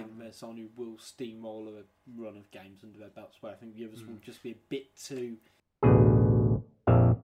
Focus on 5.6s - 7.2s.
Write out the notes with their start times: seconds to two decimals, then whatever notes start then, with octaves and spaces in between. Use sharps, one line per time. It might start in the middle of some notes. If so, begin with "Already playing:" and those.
5.83 A1 D2 B2 G#4
6.87 A#1 F2 E5 F5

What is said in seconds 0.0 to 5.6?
think they're someone who will steamroll a run of games under their belts, where I think the others will Mm. just be a bit too